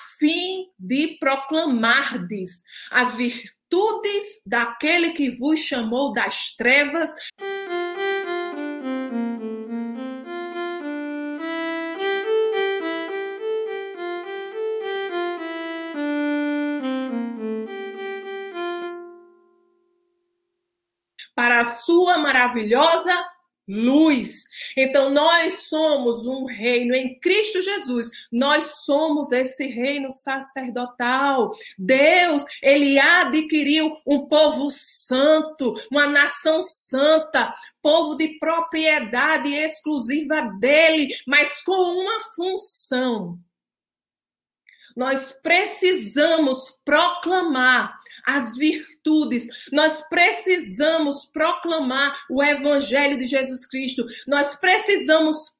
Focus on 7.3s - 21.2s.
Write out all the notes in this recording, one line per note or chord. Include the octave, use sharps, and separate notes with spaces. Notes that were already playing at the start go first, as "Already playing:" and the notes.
G4
F4
G4
F4
D4
C4
A#3
A3
A#3
C4
F4
F4
D4
E4
G4
A4
G4
E4
G4
A4
G4
F4
G4
A4
G4
F4
E4
D4
C4
A#3
A3
G4
G4
G4
F4